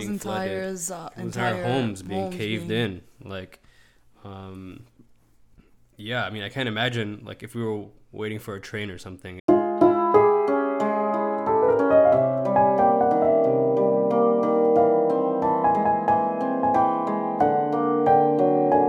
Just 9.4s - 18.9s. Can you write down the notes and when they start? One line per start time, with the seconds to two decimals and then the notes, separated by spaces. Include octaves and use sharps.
9.48 G#3 F4
9.81 E4 F4
10.14 G4 G#4
10.48 C#4
10.80 G#3
11.14 E4
11.46 G4 A4
11.62 B4
11.68 A#4
11.79 C#4
11.90 D#5
12.05 F5
12.12 C3 E5
12.45 G3
12.56 G#5
12.78 A#3 G5
13.01 F#5
13.11 D#3
13.22 E5
13.44 C3
13.77 G3
14.11 A#3
14.43 D#3
14.76 E3 F5
15.10 C4
15.42 E3 A5
15.64 G#5
15.75 G#3
15.85 G#5
16.08 E3 G#5
16.41 C4
16.63 G#5
16.74 E3 G5
17.07 G#3
17.40 D3 F#5
17.72 A#3
18.06 D3 G5
18.39 F#3
18.72 D3 G#5